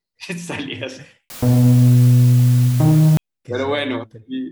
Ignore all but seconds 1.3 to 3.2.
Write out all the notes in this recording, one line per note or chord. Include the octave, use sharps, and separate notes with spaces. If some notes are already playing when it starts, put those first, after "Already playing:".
B2
D#3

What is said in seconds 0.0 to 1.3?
salías.